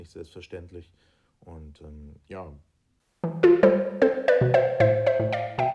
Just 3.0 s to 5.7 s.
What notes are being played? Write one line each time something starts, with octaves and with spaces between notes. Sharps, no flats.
E3
F4 A4
G3 A4 C5
C4 A4 C5
B4 D5
B2
C5 E5
A2 C5 E5
C5 E5
A2
D5 F5
B2 E5 G5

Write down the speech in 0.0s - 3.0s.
nicht selbstverständlich. Und ähm, ja,